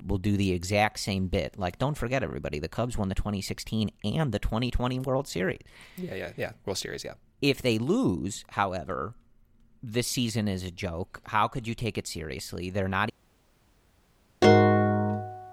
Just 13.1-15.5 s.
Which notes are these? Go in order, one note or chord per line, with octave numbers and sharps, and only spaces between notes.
G#2 F#4 A#4 C6